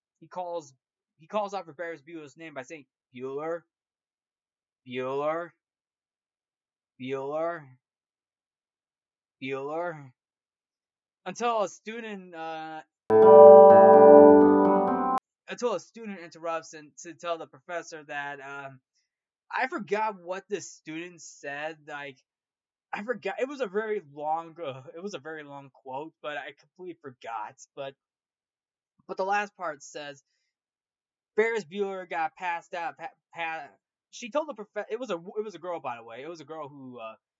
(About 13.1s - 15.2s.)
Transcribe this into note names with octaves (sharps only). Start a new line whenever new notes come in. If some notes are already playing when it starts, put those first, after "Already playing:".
Already playing: A2
G3
G3
A2
D4
G2
B3
F#3
C4